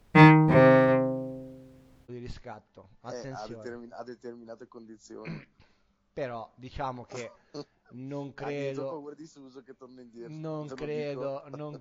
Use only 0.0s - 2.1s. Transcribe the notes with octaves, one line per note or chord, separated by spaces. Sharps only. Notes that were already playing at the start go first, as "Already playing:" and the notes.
D#3
C3